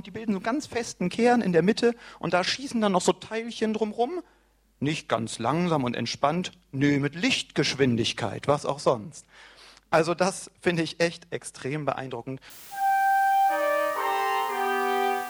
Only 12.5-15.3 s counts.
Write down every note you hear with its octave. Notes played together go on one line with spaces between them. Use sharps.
G5
D#4 D5
C4 G4 A4 B4 A#5 C6
B3 G4